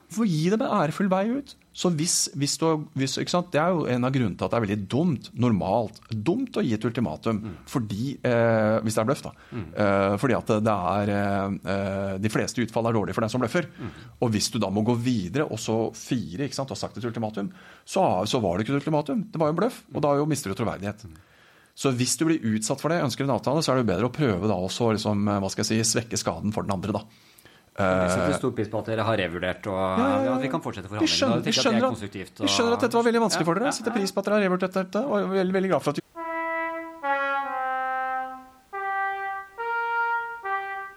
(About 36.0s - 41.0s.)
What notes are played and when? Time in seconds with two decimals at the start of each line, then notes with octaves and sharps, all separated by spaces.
36.17 E4
37.03 C#4
37.45 C4
38.74 G4
39.59 A#4
40.44 G4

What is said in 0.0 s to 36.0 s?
For å gi dem en ærefull vei ut. Så hvis, hvis du, hvis, Det er jo en av grunnene til at det er veldig dumt, normalt, dumt å gi et ultimatum. Mm. Fordi, eh, Hvis det er bløff, da. Mm. Eh, fordi at det er eh, De fleste utfall er dårlige for den som bløffer. Mm. Og hvis du da må gå videre og så fire ikke sant, og sagt et ultimatum, så, så, var det ikke et ultimatum. Det var jo en bløff, og da jo mister du troverdighet. Mm. Så hvis du blir utsatt for det, ønsker en avtale, så er det jo bedre å prøve da også liksom, hva skal jeg si, svekke skaden for den andre. da. Setter stor pris på at dere har revurdert og ja, ja, ja. at vi kan fortsette Vi forhandlingene. skjønner, vi, skjønner er at, vi skjønner at dette var veldig vanskelig for dere. Setter pris på at dere har revurdert dette, og er veldig, veldig glad for at